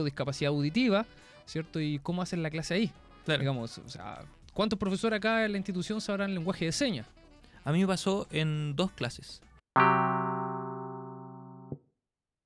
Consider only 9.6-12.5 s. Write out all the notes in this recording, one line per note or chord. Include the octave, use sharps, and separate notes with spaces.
C3 F#3 G4